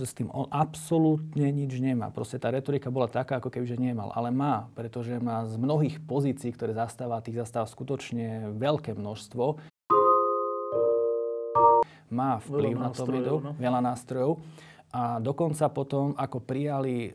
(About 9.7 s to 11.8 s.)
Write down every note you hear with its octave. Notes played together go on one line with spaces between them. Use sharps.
F4 G#4 C5 C6 D#6
F4 A#4 D5
F4 A#4 D5 A#5 D6